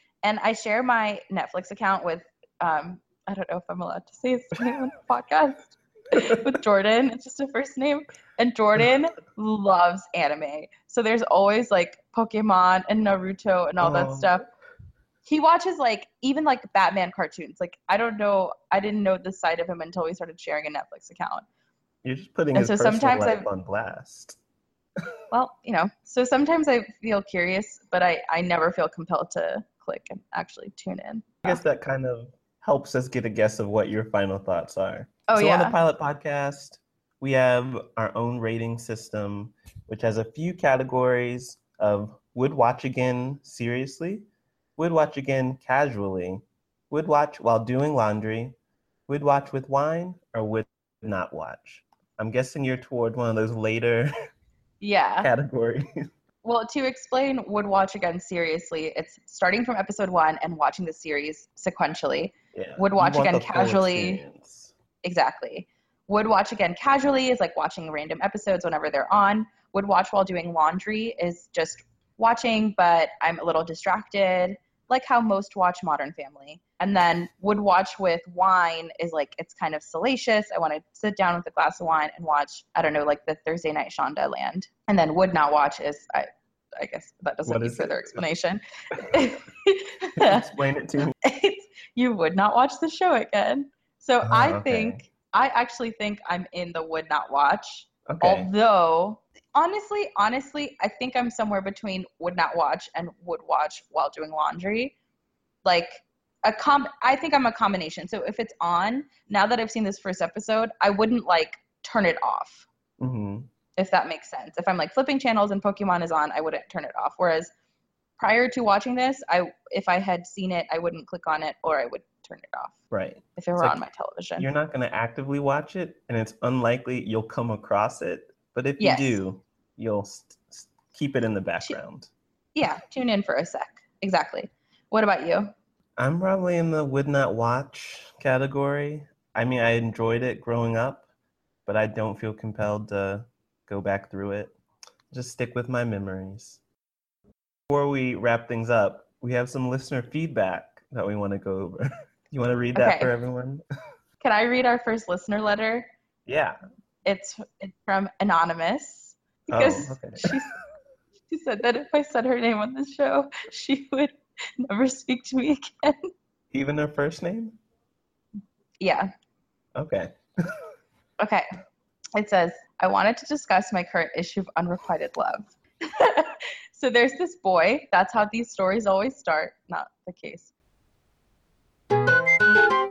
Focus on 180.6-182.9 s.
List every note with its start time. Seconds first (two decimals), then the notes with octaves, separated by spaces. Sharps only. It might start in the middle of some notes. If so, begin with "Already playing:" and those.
181.90 B2 B3 G#4
182.07 E3 C5 F#6
182.26 C7
182.40 G#3 F#6
182.55 F4 G#4 A4
182.70 C4 G4 C6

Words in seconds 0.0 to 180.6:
and I share my Netflix account with. Um, I don't know if I'm allowed to say his name on the podcast with Jordan. It's just a first name, and Jordan loves anime. So there's always like Pokemon and Naruto and all that Oh. stuff. He watches like even like Batman cartoons. Like I don't know, I didn't know this side of him until we started sharing a Netflix account. you're just putting And his so personal sometimes life I've- on blast. Well, you know, so sometimes I feel curious, but I I never feel compelled to click and actually tune in. I guess that kind of helps us get a guess of what your final thoughts are. Oh, so on yeah. the pilot podcast, we have our own rating system, which has a few categories of would watch again seriously, would watch again casually, would watch while doing laundry, would watch with wine, or would not watch. I'm guessing you're toward one of those later Yeah. categories. Well, to explain Would Watch Again seriously, it's starting from episode one and watching the series sequentially. Yeah. Would watch again casually. Exactly. Would watch again casually is like watching random episodes whenever they're on. Would watch while doing laundry is just watching, but I'm a little distracted, like how most watch Modern Family. And then would watch with wine is like it's kind of salacious. I want to sit down with a glass of wine and watch, I don't know, like the Thursday night Shondaland. And then would not watch is I I guess that doesn't need further it? explanation. Explain it to me. it's, you would not watch the show again. So Oh, I okay. think I actually think I'm in the would not watch. Okay. Although honestly, honestly, I think I'm somewhere between would not watch and would watch while doing laundry. Like a com I think I'm a combination. So if it's on, now that I've seen this first episode, I wouldn't like turn it off. hmm If that makes sense. If I'm like flipping channels and Pokemon is on, I wouldn't turn it off. Whereas prior to watching this, I if I had seen it, I wouldn't click on it or I would turn it off Right. if it were like on my television. You're not going to actively watch it, and it's unlikely you'll come across it. But if Yes. you do, you'll st- st- keep it in the background. Yeah, tune in for a sec. Exactly. What about you? I'm probably in the would not watch category. I mean, I enjoyed it growing up, but I don't feel compelled to go back through it. Just stick with my memories. Before we wrap things up, we have some listener feedback that we want to go over. you want to read that Okay. for everyone? Can I read our first listener letter? yeah. It's, it's from Anonymous Oh, because okay. she, she said that if I said her name on the show, she would never speak to me again. Even her first name? Yeah. Okay. Okay. It says, I wanted to discuss my current issue of unrequited love. so there's this boy. That's how these stories always start. Not the case.